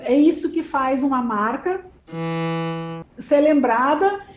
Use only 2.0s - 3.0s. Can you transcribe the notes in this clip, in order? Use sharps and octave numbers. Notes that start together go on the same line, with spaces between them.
E3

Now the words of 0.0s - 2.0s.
É isso que faz uma marca